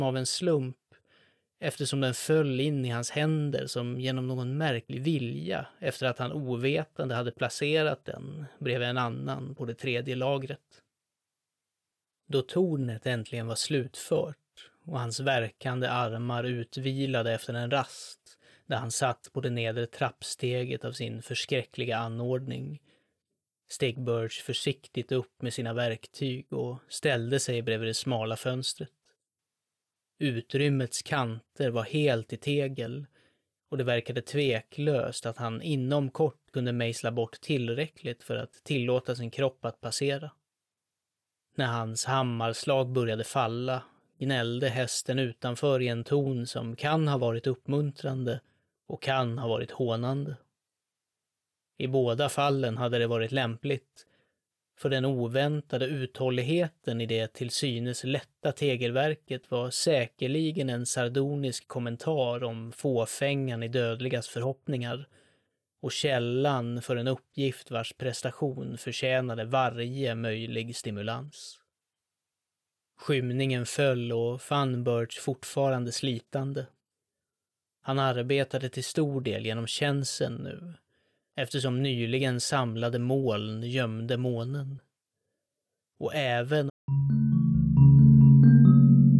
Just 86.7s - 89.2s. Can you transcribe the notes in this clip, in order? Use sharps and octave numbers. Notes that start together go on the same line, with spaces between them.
C#3
A3
E3
C#2
C#3
A3
C#3
A#3
F#3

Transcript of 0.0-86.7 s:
av en slump, eftersom den föll in i hans händer som genom någon märklig vilja efter att han ovetande hade placerat den bredvid en annan på det tredje lagret. Då tornet äntligen var slutfört och hans verkande armar utvilade efter en rast där han satt på det nedre trappsteget av sin förskräckliga anordning, steg Birch försiktigt upp med sina verktyg och ställde sig bredvid det smala fönstret. Utrymmets kanter var helt i tegel och det verkade tveklöst att han inom kort kunde mejsla bort tillräckligt för att tillåta sin kropp att passera. När hans hammarslag började falla gnällde hästen utanför i en ton som kan ha varit uppmuntrande och kan ha varit hånande. I båda fallen hade det varit lämpligt, för den oväntade uthålligheten i det till synes lätta tegelverket var säkerligen en sardonisk kommentar om fåfängan i dödligas förhoppningar och källan för en uppgift vars prestation förtjänade varje möjlig stimulans. Skymningen föll och fann Birch fortfarande slitande. Han arbetade till stor del genom känseln nu, eftersom nyligen samlade moln gömde månen. Och även